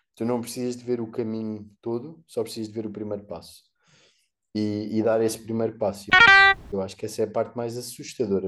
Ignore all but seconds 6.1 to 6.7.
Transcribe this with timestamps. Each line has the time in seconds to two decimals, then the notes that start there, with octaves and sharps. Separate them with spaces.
6.13 F#4
6.20 A#4
6.27 G4